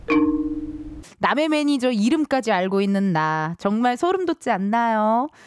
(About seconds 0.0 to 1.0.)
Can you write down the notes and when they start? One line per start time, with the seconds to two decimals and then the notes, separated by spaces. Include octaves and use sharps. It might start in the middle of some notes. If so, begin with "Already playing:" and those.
0.08 D4 D#4 A#4